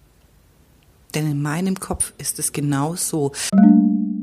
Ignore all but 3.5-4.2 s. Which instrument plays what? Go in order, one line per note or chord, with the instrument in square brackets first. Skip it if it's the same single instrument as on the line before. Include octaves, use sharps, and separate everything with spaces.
[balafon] G3
A3
D4
A#3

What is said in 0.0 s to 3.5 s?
Denn in meinem Kopf ist es genau so,